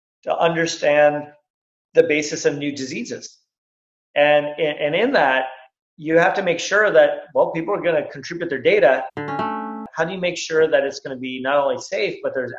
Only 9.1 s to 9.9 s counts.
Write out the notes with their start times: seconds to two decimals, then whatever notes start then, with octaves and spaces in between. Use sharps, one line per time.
9.17 D3
9.28 C#4
9.39 A3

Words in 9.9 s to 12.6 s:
How do you make sure that it's going to be not only safe, but there's